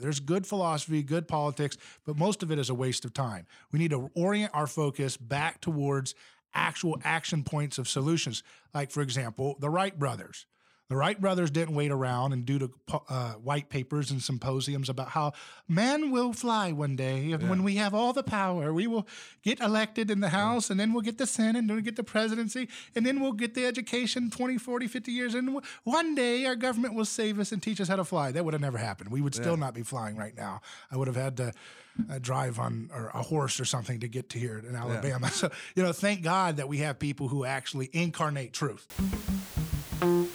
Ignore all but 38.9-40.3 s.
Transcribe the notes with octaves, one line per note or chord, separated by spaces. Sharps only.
G3
G#3
G3
D#3
D3
D#3
F3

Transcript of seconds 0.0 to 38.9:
There's good philosophy, good politics, but most of it is a waste of time. We need to orient our focus back towards actual action points of solutions. Like, for example, the Wright brothers. The Wright brothers didn't wait around and do the uh, white papers and symposiums about how man will fly one day. Yeah. when we have all the power, we will get elected in the House and then we'll get the Senate and then we'll get the presidency and then we'll get the education 20, 40, 50 years. And one day our government will save us and teach us how to fly. That would have never happened. We would still yeah. not be flying right now. I would have had to uh, drive on or a horse or something to get to here in Alabama. Yeah. So, you know, thank God that we have people who actually incarnate truth.